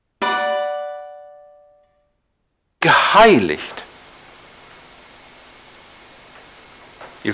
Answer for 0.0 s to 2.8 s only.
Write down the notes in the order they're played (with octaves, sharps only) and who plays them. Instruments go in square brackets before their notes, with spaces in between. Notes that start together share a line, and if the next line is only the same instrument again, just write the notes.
[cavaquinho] D5 F#5 B5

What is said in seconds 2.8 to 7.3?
geheiligt. Ihr